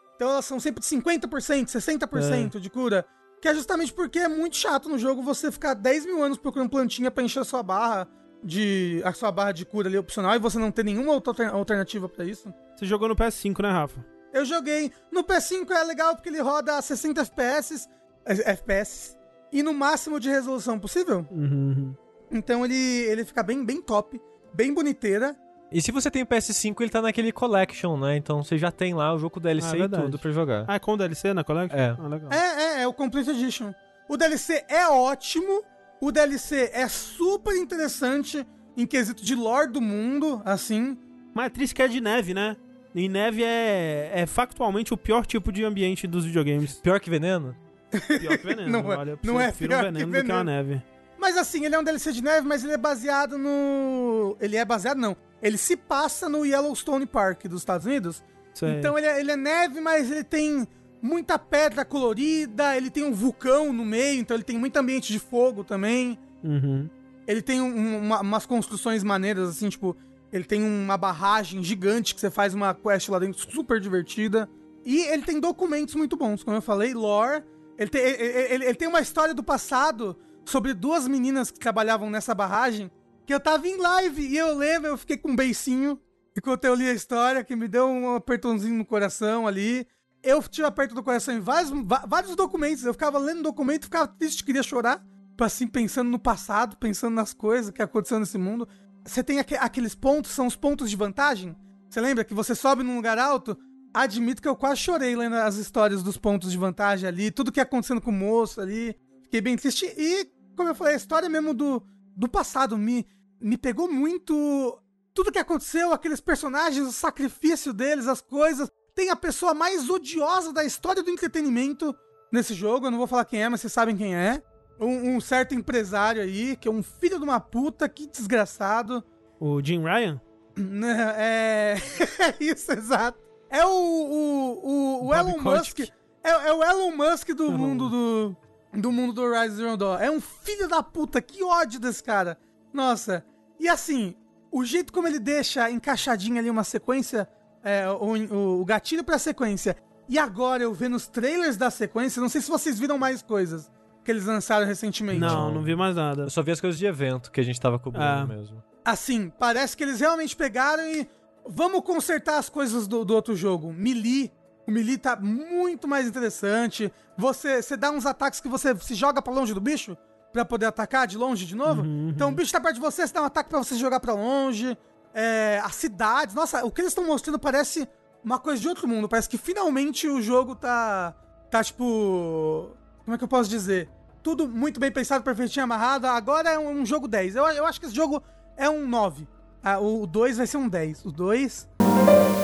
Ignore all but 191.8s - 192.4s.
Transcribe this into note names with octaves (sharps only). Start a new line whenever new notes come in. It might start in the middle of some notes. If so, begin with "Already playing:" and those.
Already playing: G#2 G3 A#3
C5
D5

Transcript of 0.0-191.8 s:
Então elas são sempre de 50%, 60% de cura. Que é justamente porque é muito chato no jogo você ficar 10 mil anos procurando plantinha pra encher a sua barra de. a sua barra de cura ali opcional e você não ter nenhuma outra alter- alternativa pra isso. Você jogou no PS5, né, Rafa? Eu joguei. No PS5 é legal porque ele roda a 60 FPS. eh, FPS. E no máximo de resolução possível. Uhum. Então ele, ele fica bem, bem top. Bem boniteira. E se você tem o PS5, ele tá naquele Collection, né? Então você já tem lá o jogo DLC Ah, e verdade. tudo pra jogar. Ah, é com DLC na Collection? É. Ah, legal. É, é, é o Complete Edition. O DLC é ótimo. O DLC é super interessante em quesito de lore do mundo, assim. Mas é triste que é de neve, né? E neve é, é factualmente o pior tipo de ambiente dos videogames. Pior que veneno? Pior que veneno. Não é- Olha, eu não é prefiro um pior que veneno, do que uma veneno. neve. Mas assim, ele é um DLC de neve, mas ele é baseado no. Ele é baseado, não. Ele se passa no Yellowstone Park dos Estados Unidos. Sei. Então ele é, ele é neve, mas ele tem muita pedra colorida, ele tem um vulcão no meio, então ele tem muito ambiente de fogo também. Uhum. Ele tem um- uma- umas construções maneiras, assim, tipo, ele tem uma barragem gigante que você faz uma quest lá dentro super divertida. E ele tem documentos muito bons, como eu falei, lore. Ele tem, ele, ele- tem uma história do passado sobre duas meninas que trabalhavam nessa barragem, que eu tava em live e eu lembro, eu fiquei com um beicinho enquanto eu li a história, que me deu um apertãozinho no coração ali. Eu tive aperto do coração em vários, vários documentos, eu ficava lendo documento, ficava triste, queria chorar assim, pensando no passado, pensando nas coisas que aconteceu nesse mundo. Você tem aque- aqueles pontos, são os pontos de vantagem. Você lembra que você sobe num lugar alto? Admito que eu quase chorei lendo as histórias dos pontos de vantagem ali, tudo que ia acontecendo com o moço ali. Fiquei bem triste. E, como eu falei, a história mesmo do, do passado me, me pegou muito. Tudo que aconteceu, aqueles personagens, o sacrifício deles, as coisas. Tem a pessoa mais odiosa da história do entretenimento nesse jogo. Eu não vou falar quem é, mas vocês sabem quem é um, um certo empresário aí, que é um filho de uma puta, que desgraçado. O Jim Ryan? É. é isso, exato. É o. O, o, o Elon. Musk. É, é o Elon Musk do Elon mundo do. Do mundo do Rise Zero Dawn. É um filho da puta, que ódio desse cara. Nossa. E assim, o jeito como ele deixa encaixadinho ali uma sequência. É, o, o, o gatilho pra sequência. E agora eu vendo os trailers da sequência, não sei se vocês viram mais coisas que eles lançaram recentemente. Não, não vi mais nada. Eu só vi as coisas de evento que a gente tava cobrindo Ah. mesmo. Assim, parece que eles realmente pegaram e. Vamos consertar as coisas do, do outro jogo. Melee. O Melee tá muito mais interessante. Você, você dá uns ataques que você se joga pra longe do bicho pra poder atacar de longe de novo. Então o bicho tá perto de você, você dá um ataque pra você jogar pra longe. É, as cidades. Nossa, o que eles estão mostrando parece uma coisa de outro mundo. Parece que finalmente o jogo tá. Tá tipo. Como é que eu posso dizer? Tudo muito bem pensado, perfeitinho, amarrado. Agora é um, um jogo 10. Eu, eu acho que esse jogo é um 9. Ah, o 2 vai ser um 10. O 2.